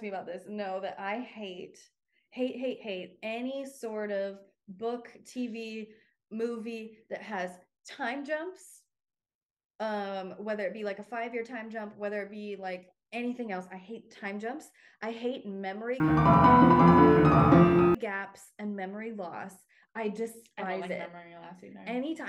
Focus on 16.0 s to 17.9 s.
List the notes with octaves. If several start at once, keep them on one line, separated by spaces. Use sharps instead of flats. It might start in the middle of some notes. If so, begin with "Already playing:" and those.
Already playing: D#3 F6
D#2
D6
F1 B5
D6
B3 B5
F3
B5
F2 D6
B5
D3
D#2
D#6
F1 D6
D#6
F3 D6
D#6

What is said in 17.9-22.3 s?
gaps and memory loss. I despise I don't like it. Memory loss either. Anytime